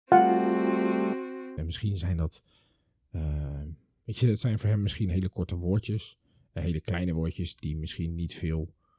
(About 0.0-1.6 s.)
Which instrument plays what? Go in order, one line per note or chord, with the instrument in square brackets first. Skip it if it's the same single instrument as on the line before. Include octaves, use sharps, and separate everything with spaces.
[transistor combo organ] G3 A3 [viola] C4 F#4 [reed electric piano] F4 [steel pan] F#5